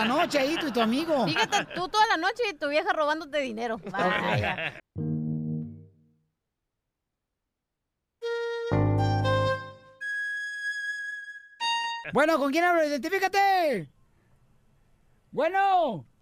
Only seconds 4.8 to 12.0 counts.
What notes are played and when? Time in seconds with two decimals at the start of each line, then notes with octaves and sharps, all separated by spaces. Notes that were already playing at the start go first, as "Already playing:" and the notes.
4.96 G2 D#3 A#3
8.22 A#4
8.71 G#1 D4
8.98 G5
9.23 C5
10.01 G#6
11.61 A#5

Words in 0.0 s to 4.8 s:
la noche ahí tú y tu amigo. Fíjate, tú toda la noche y tu vieja robándote dinero. Vaya.